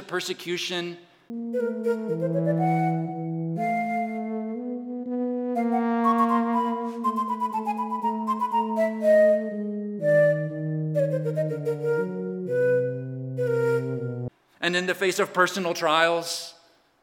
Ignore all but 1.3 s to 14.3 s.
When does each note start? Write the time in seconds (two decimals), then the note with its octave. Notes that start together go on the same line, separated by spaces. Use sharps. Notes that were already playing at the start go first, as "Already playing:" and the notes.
Already playing: A#3
1.53 B4
1.60 A3 A#4
1.84 A#4
2.09 E3 A#4
2.21 C5
2.34 C#5
2.46 D5
2.59 F#5
3.08 E3
3.57 A3 F5
4.57 B3
5.06 B3
5.56 A#3 F5
5.72 F#5
6.04 C#6
6.19 C#6
6.30 C6
6.54 B5
7.04 A3 C6
7.17 C6
7.29 B5
7.41 B5
7.53 A3 A5
7.66 G#5
7.78 B5
7.91 B5
8.03 A3 A#5
8.28 C6
8.41 B5
8.52 A3 A#5
8.77 E5
9.02 D#5
9.51 G#3
10.01 D#3 D5
10.50 D#3
10.95 D5
10.99 C#5
11.12 C5
11.24 A#4
11.36 D#5
11.49 D3 A#4
11.66 A#4
11.82 A#4
11.98 F#3
12.48 C3 B4
13.38 B4
13.47 A#4
13.97 B2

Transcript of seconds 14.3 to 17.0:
and in the face of personal trials?